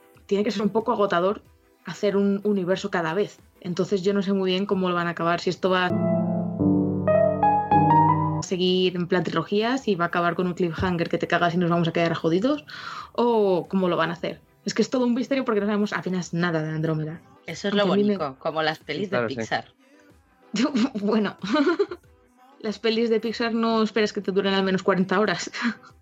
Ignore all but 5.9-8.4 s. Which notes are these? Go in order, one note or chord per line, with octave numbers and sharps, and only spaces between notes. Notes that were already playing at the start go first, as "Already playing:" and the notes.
Already playing: A2 F3 G#3 E5
G2 D3 F#3
D#5
E5
G#5
G2 D#3 G3 G#5
A#5
B5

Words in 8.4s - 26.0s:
seguir en plan trilogía, si va a acabar con un cliffhanger que te cagas y nos vamos a quedar jodidos, o cómo lo van a hacer. Es que es todo un misterio porque no sabemos apenas nada de Andrómeda. Eso es lo Aunque me- bonito, como las pelis Claro, de sí. Bueno. las pelis de Pixar no esperas que te duren al menos 40 horas.